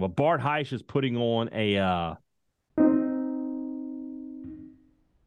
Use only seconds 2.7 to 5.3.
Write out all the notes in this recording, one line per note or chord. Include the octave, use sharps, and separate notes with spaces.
C4 D#4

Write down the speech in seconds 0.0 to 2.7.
But Bart Heish is putting on a uh,